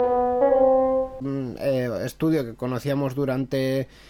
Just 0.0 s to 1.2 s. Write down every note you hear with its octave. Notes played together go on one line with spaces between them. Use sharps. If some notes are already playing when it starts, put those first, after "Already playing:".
Already playing: B3
C#4
C4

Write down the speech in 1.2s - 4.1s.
mm, eh, estudio que conocíamos durante